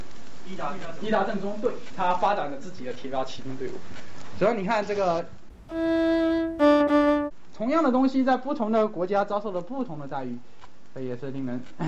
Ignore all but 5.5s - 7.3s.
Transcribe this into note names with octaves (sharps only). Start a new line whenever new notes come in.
E4
D4
D4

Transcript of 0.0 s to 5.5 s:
伊达伊达正宗，对他发展了自己的铁道骑兵队伍。主要你看这个